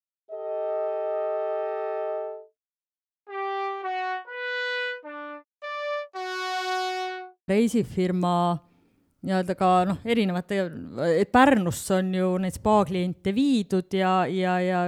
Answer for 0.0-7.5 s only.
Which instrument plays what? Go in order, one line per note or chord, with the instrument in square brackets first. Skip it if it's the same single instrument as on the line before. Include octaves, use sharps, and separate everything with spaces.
[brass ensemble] G4 A4 D#5
[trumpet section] G4
F#4
B4
D4
D5
F#4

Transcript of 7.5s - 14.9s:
reisifirma nii-öelda ka noh, erinevate, et Pärnusse on ju neid spa kliente viidud ja, ja, ja,